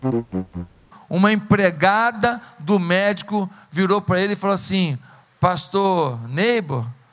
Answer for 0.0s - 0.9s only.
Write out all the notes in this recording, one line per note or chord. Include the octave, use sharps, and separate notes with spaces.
C3
A#2
F#2
F2